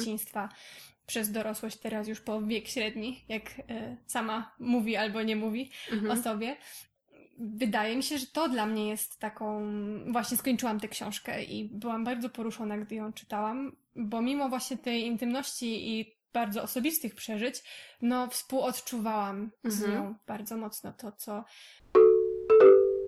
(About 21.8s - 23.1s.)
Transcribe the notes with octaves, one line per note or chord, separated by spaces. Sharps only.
F#4 A4
A4
G4 B4